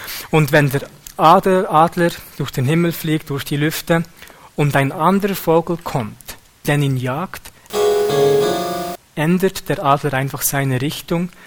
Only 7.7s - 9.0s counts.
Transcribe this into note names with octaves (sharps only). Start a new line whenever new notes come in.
G#3 F#4 G4 B4 E5 F5
G#2 D3 D#3 A#3 C#4 G#4
F3 F#3 D4 E4